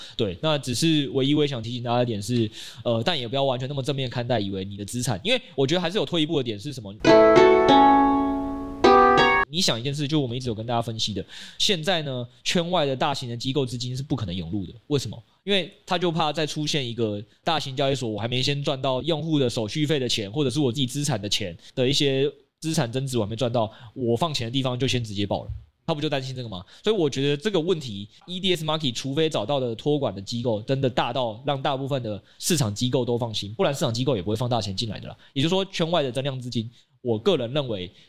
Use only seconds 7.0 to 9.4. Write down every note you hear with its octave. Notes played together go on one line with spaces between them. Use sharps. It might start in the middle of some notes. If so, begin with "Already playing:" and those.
A3 E4 B4
F#4 A4
C#4
B3 G4
C#5 A#5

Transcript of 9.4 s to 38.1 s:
你想一件事，就我们一直有跟大家分析的，现在呢，圈外的大型的机构资金是不可能涌入的，为什么？因为他就怕再出现一个大型交易所，我还没先赚到用户的手续费的钱，或者是我自己资产的钱的一些资产增值，我还没赚到，我放钱的地方就先直接爆了，他不就担心这个吗？所以我觉得这个问题，EDS Market 除非找到的托管的机构真的大到让大部分的市场机构都放心，不然市场机构也不会放大钱进来的啦。也就是说，圈外的增量资金，我个人认为